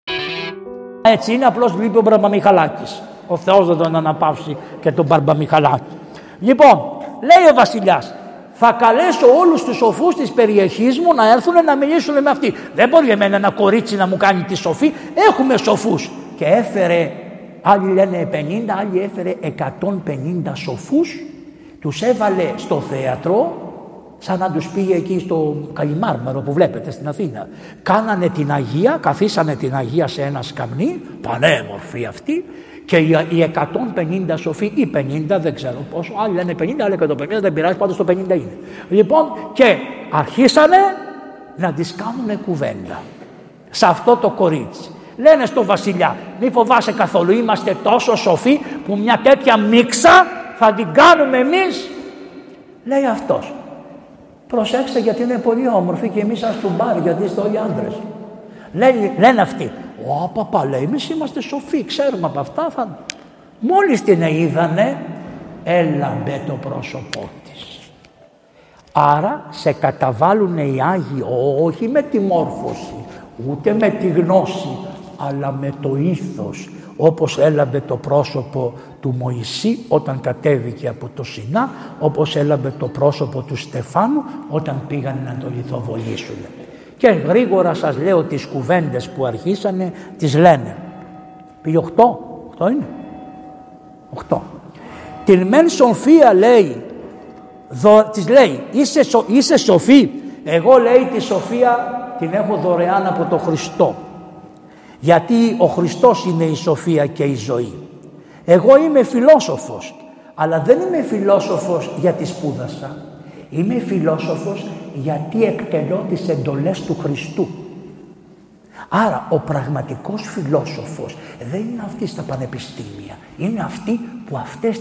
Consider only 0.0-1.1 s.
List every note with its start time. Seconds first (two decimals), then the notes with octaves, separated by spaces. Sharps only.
0.08 E3 F#4
0.19 D3
0.28 E3
0.36 G3
0.66 B3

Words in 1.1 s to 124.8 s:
έτσι είναι, απλώς λείπει ο Μπαρμπαμιχαλάκης. Ο Θεός δεν τον αναπαύσει και τον Μπαρμπαμιχαλάκη. Λοιπόν, λέει ο βασιλιάς, θα καλέσω όλους τους σοφούς της περιοχής μου να έρθουν να μιλήσουν με αυτή. Δεν μπορεί εμένα ένα κορίτσι να μου κάνει τη σοφή. Έχουμε σοφούς. Και έφερε, άλλοι λένε 50, άλλοι έφερε 150 σοφούς. Τους έβαλε στο θέατρο σαν να τους πήγε εκεί στο Καλιμάρμαρο που βλέπετε στην Αθήνα. Κάνανε την Αγία, καθίσανε την Αγία σε ένα σκαμνί, πανέμορφη αυτή, και οι 150 σοφοί ή 50, δεν ξέρω πόσο, άλλοι λένε 50, άλλοι 150, δεν πειράζει, πάντως το 50 είναι. Λοιπόν, και αρχίσανε να τις κάνουν κουβέντα σε αυτό το κορίτσι. Λένε στο βασιλιά, μη φοβάσαι καθόλου, είμαστε τόσο σοφοί που μια τέτοια μίξα θα την κάνουμε εμείς. Λέει αυτός, Προσέξτε γιατί είναι πολύ όμορφη και εμείς σας μπάρει γιατί είστε όλοι άντρες. Λένε, λένε αυτοί. Ω παπά λέει εμείς είμαστε σοφοί ξέρουμε από αυτά. Θα... Μόλις την είδανε έλαμπε το πρόσωπό της. Άρα σε καταβάλουν οι Άγιοι όχι με τη μόρφωση ούτε με τη γνώση αλλά με το ήθος όπως έλαβε το πρόσωπο του Μωυσή όταν κατέβηκε από το Σινά, όπως έλαβε το πρόσωπο του Στεφάνου όταν πήγαν να το λιθοβολήσουν. Και γρήγορα σας λέω τις κουβέντες που αρχίσανε, τις λένε. Πήγε 8, 8 είναι; 8. Την μεν σοφία λέει, δο, της λέει, είσαι, σο, είσαι σοφή. Εγώ λέει τη σοφία την έχω δωρεάν από τον Χριστό. Γιατί ο Χριστός είναι η σοφία και η ζωή. Εγώ είμαι φιλόσοφος, αλλά δεν είμαι φιλόσοφος γιατί σπούδασα. Είμαι φιλόσοφος γιατί εκτελώ τις εντολές του Χριστού. Άρα ο πραγματικός φιλόσοφος δεν είναι αυτή στα πανεπιστήμια. Είναι αυτή που αυτές